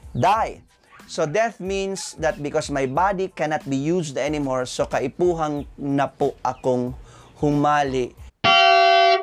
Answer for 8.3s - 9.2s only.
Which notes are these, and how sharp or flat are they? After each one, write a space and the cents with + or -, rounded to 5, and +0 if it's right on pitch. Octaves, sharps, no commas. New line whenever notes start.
G4 -40 F5 -25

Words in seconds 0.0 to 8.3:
die. So death means that because my body cannot be used anymore, so kaipuhang na po akong humali